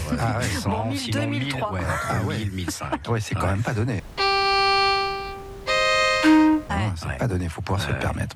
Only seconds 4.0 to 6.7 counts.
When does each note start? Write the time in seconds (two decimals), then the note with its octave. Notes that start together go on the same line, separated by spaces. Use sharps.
4.18 G4
5.67 C5 D#5
6.23 D#4